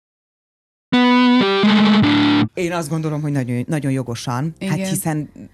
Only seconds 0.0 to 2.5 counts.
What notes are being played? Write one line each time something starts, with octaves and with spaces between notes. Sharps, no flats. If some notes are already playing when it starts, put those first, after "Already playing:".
B3
G3 G4
G#3 A3
A2 D4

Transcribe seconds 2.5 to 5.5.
Én azt gondolom, hogy nagyon, nagyon jogosan, hát Igen. hát hiszen